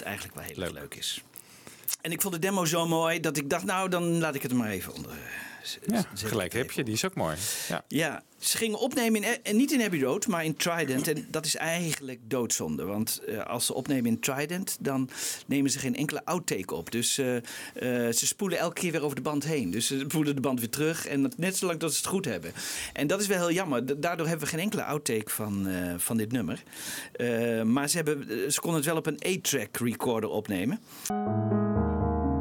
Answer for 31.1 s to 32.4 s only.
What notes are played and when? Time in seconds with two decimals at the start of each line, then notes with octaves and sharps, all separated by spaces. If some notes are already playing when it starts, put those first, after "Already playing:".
Already playing: G#3 F#5
31.26 A2
31.51 G#3
31.75 D#2
32.00 D#2
32.24 C#3